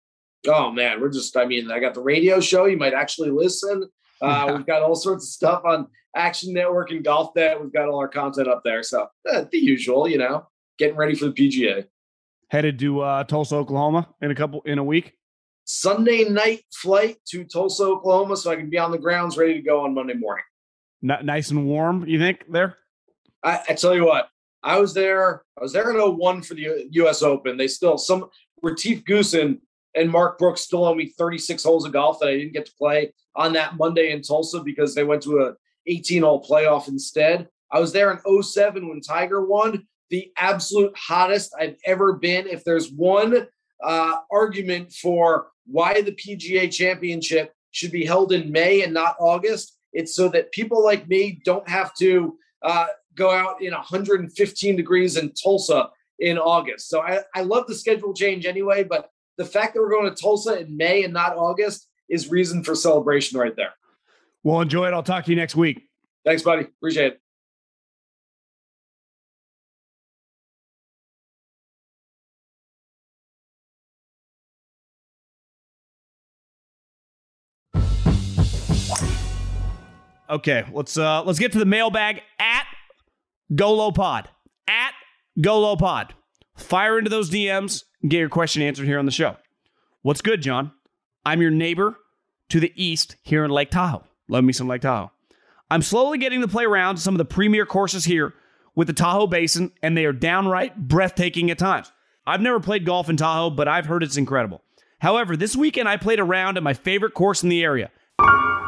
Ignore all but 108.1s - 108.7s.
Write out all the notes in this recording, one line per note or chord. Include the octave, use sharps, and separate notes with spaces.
C#6 D6 F6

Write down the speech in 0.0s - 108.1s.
Oh man, we're just. I mean, I got the radio show. You might actually listen. Uh, we've got all sorts of stuff on Action Network and Golf Net. We've got all our content up there. So uh, the usual, you know, getting ready for the PGA. Headed to uh, Tulsa, Oklahoma in a couple in a week. Sunday night flight to Tulsa, Oklahoma, so I can be on the grounds ready to go on Monday morning. Nice and warm, you think there? I, I tell you what, I was there. I was there in 01 for the U.S. Open. They still some Retief Goosen and Mark Brooks still owe me 36 holes of golf that I didn't get to play on that Monday in Tulsa because they went to a 18 hole playoff instead. I was there in 07 when Tiger won, the absolute hottest I've ever been. If there's one uh, argument for why the PGA Championship should be held in May and not August, it's so that people like me don't have to uh, go out in 115 degrees in Tulsa in August. So I, I love the schedule change anyway, but the fact that we're going to Tulsa in May and not August is reason for celebration right there. Well, enjoy it. I'll talk to you next week. Thanks, buddy. Appreciate it. Okay, let's uh let's get to the mailbag at GoloPod. At GoloPod. Fire into those DMs and get your question answered here on the show. What's good, John? I'm your neighbor to the east here in Lake Tahoe. Love me some Lake Tahoe. I'm slowly getting to play around some of the premier courses here with the Tahoe Basin, and they are downright breathtaking at times. I've never played golf in Tahoe, but I've heard it's incredible. However, this weekend I played around at my favorite course in the area,